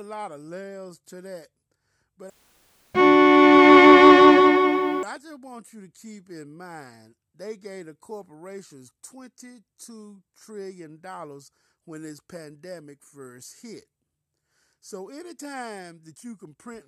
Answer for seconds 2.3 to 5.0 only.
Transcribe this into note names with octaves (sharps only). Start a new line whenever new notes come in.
D4 F#4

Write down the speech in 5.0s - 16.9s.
I just want you to keep in mind they gave the corporations $22 trillion when this pandemic first hit. So anytime that you can print